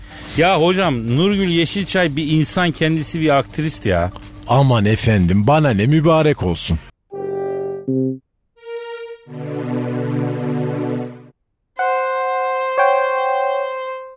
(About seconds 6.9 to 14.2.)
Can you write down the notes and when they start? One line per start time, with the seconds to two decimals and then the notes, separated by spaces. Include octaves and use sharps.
7.13 F#1 G4
7.87 C3
8.55 A#4
9.25 B2 D3
11.79 C5 F#5
12.78 C#5 F#5 G5